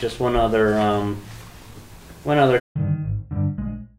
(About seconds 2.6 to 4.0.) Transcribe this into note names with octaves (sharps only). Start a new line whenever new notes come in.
G2 D3 D#3
G#1
G2 D3
A#1 G#3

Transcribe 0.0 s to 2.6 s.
just one other um, one other